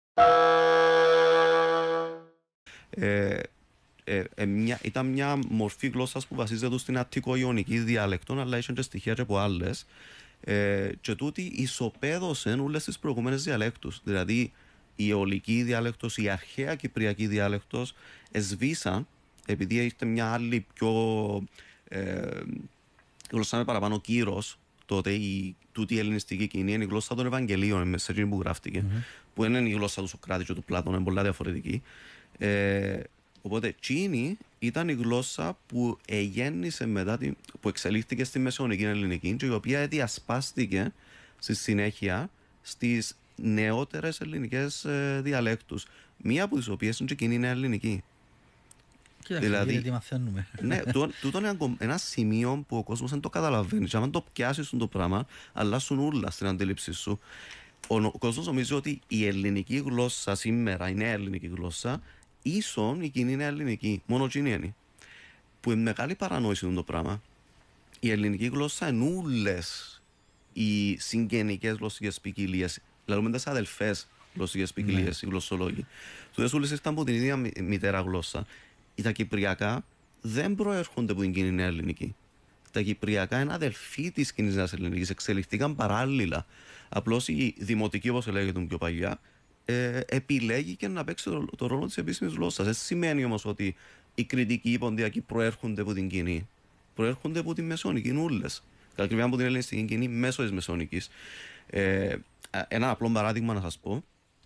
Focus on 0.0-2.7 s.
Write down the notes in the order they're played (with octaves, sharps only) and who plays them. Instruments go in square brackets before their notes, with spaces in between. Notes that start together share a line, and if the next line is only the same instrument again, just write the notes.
[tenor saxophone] E3 [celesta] F5 E6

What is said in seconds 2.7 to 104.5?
Ε, ε, ε μια, ήταν μια μορφή γλώσσας που βασίζεται στην αττικο-ιωνική διάλεκτο, αλλά είχε και στοιχεία από άλλες. Ε, και τούτη ισοπαίδωσε όλες τις προηγούμενες διαλέκτους. Δηλαδή, η αιωλική διάλεκτος, η αρχαία κυπριακή διάλεκτος εσβήσαν επειδή έχετε μια άλλη πιο ε, γλώσσα με παραπάνω κύρος τότε η τούτη η ελληνιστική κοινή είναι η γλώσσα των Ευαγγελίων με σε που γράφτηκε mm-hmm. που είναι η γλώσσα του Σοκράτης και του Πλάτων είναι πολλά διαφορετική ε, οπότε τσίνη ήταν η γλώσσα που εγέννησε μετά την, που εξελίχθηκε στη μεσαιωνική ελληνική και η οποία διασπάστηκε στη συνέχεια στις νεότερες ελληνικές ε, διαλέκτους. Μία από τις οποίες είναι και κοινή νέα ελληνική. Κοίταξε, δηλαδή, γιατί μαθαίνουμε. ναι, τούτο είναι ένα σημείο που ο κόσμος δεν το καταλαβαίνει. Και αν το πιάσεις το πράγμα, αλλάσουν όλα στην αντίληψή σου. Ο, ο κόσμος νομίζει ότι η ελληνική γλώσσα σήμερα, η νέα ελληνική γλώσσα, ίσον η κοινή νέα ελληνική. Μόνο κοινή είναι. Που είναι μεγάλη παρανόηση το πράγμα. Η ελληνική γλώσσα είναι όλε οι συγγενικές γλωσσικές ποικιλίες Λαλούμε τι αδελφές γλωσσικές ποικιλίες, ναι. οι γλωσσολόγοι. Του δέσουλε ήρθαν από την ίδια μητέρα γλώσσα. Τα κυπριακά δεν προέρχονται από την κοινή νέα ελληνική. Τα κυπριακά είναι αδελφοί της κοινής νέας ελληνικής. Εξελιχθήκαν παράλληλα. Απλώς η δημοτική, όπως λέγεται πιο παλιά, ε, επιλέγει και να παίξει το, το ρόλο της επίσημης γλώσσας. Δεν σημαίνει όμως ότι οι κριτικοί οι ποντιακοί προέρχονται από την κοινή. Προέρχονται από τη μεσόνικη, νουλε. Κατά από την ελληνική κοινή μέσω της μεσόνικης. Ε, ένα απλό παράδειγμα να σας πω.